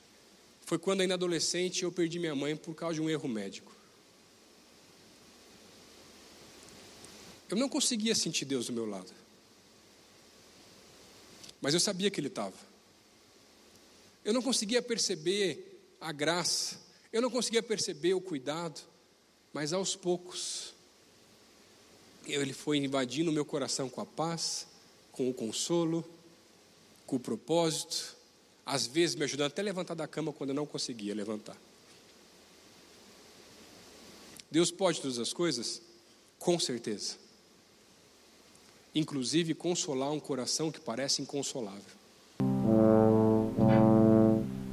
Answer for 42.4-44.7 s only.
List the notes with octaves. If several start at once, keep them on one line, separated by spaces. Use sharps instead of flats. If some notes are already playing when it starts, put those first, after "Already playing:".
Already playing: C3 G3 C4
A2
A2 C3 G3 E4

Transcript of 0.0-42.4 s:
foi quando ainda adolescente eu perdi minha mãe por causa de um erro médico. Eu não conseguia sentir Deus do meu lado. Mas eu sabia que Ele estava. Eu não conseguia perceber a graça. Eu não conseguia perceber o cuidado. Mas aos poucos, Ele foi invadindo o meu coração com a paz, com o consolo, com o propósito, às vezes me ajudando até levantar da cama quando eu não conseguia levantar. Deus pode todas as coisas? Com certeza. Inclusive consolar um coração que parece inconsolável.